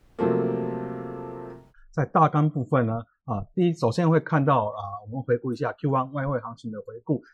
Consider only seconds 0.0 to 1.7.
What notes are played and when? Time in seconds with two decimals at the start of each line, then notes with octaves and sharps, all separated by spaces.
0.19 C3 F3 F#3 A3 A#3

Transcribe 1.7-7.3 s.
在大纲部分呢，啊，第一首先会看到啊，我们回顾一下 Q1 外汇行情的回顾。